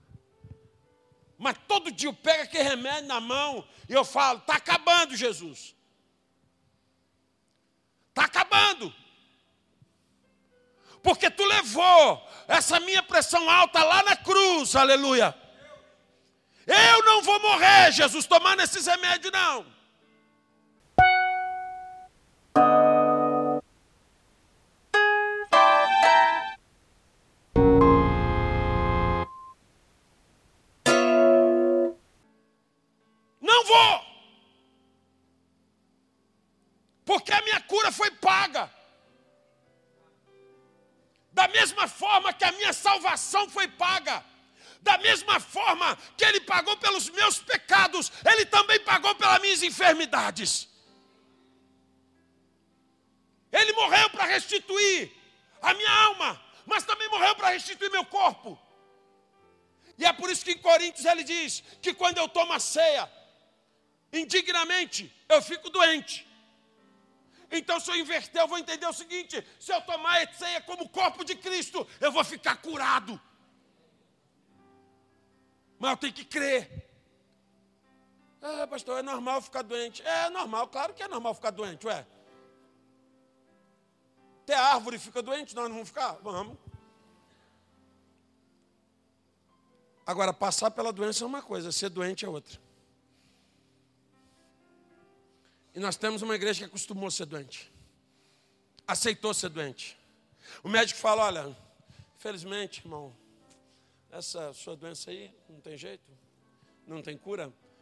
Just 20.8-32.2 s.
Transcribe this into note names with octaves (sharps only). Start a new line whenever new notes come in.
F#5
D3 B3 D#5
G#4
E4 D5 G5 A5 C6
E4 A#5
D1 A#1 F#3 C#4 A#4
F2 G#4 C5 C6
B3 F4 C#5 E5